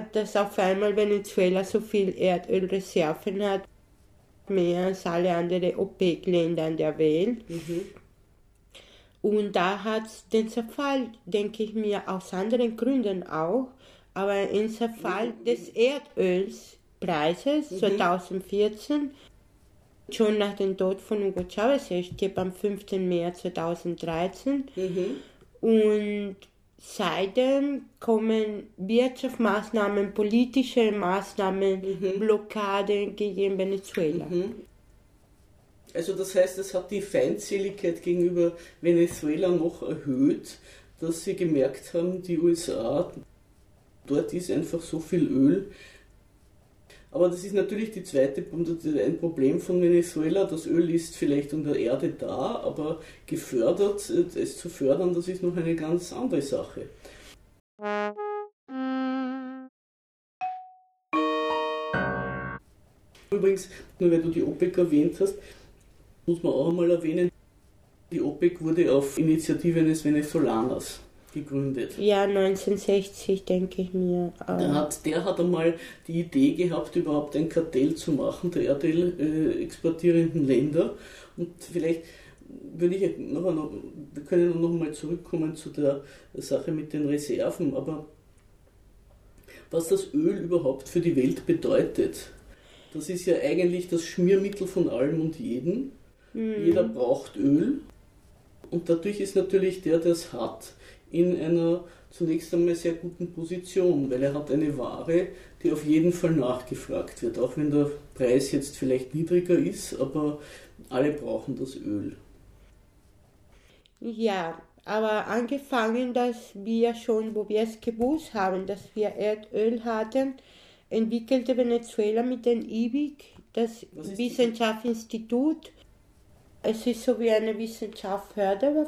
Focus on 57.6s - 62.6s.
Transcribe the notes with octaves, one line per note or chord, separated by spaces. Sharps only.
G#3
G#4
C4
F#5
D#4 A#4 D#5 C#6
A#5
F#1 C2 F#6 G6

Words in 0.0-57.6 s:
dass auf einmal Venezuela so viel Erdölreserven hat, mehr als alle anderen OPEC-Länder der Welt. Mhm. Und da hat es den Zerfall, denke ich mir, aus anderen Gründen auch, aber im Zerfall mhm. des Erdölspreises mhm. 2014 Schon nach dem Tod von Hugo Chavez, er starb am 5. März 2013. Mhm. Und seitdem kommen Wirtschaftsmaßnahmen, politische Maßnahmen, mhm. Blockade gegen Venezuela. Mhm. Also das heißt, es hat die Feindseligkeit gegenüber Venezuela noch erhöht, dass sie gemerkt haben, die USA, dort ist einfach so viel Öl, aber das ist natürlich die zweite, ein Problem von Venezuela. Das Öl ist vielleicht unter Erde da, aber gefördert, äh, es zu fördern, das ist noch eine ganz andere Sache.